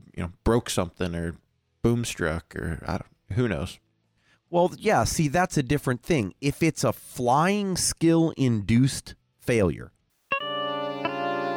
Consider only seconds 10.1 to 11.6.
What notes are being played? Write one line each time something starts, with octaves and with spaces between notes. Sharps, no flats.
C#5
C#3 G3 D4 D5
E4
F4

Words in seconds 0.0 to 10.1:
you know broke something or boom struck or I don't, who knows." Well, yeah, see that's a different thing. If it's a flying skill induced failure,